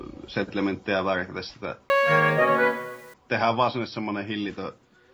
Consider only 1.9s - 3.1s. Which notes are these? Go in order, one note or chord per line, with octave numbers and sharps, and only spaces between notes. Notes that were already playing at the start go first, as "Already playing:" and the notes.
Already playing: C#5
G#2 D#3 A#3
B2 A#3 C#4 D#5
C#5
B4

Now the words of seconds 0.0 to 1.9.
settlementteja värkätä sitä.